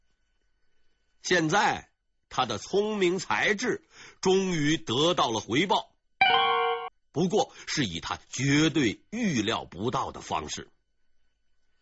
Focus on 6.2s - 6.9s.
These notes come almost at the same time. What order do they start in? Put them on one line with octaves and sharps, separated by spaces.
G5 F#5 A#4 C6 C#6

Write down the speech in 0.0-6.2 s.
现在，他的聪明才智终于得到了回报，